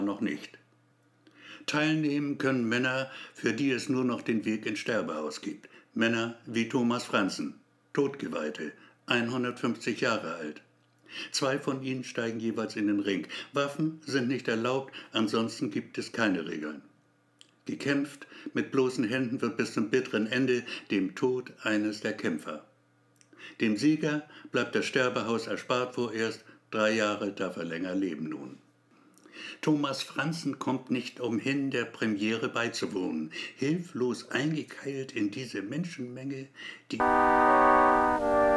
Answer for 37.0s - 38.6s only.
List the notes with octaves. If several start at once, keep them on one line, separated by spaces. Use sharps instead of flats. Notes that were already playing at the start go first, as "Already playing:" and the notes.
Already playing: B3 D#4 G4
C#5
A#3 D4 G4 D5